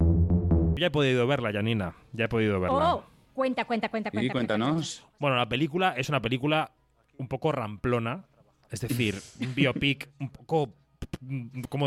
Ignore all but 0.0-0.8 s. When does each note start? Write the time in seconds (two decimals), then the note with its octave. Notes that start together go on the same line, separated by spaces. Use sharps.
0.01 E2
0.09 F2
0.30 F2
0.51 E2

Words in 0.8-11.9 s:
ya he podido verla, Janina. Ya he podido verla. Oh, cuenta, cuenta, cuenta, cuenta. cuenta. Bueno, la película es una película un poco ramplona, es decir, un biopic un poco, ¿cómo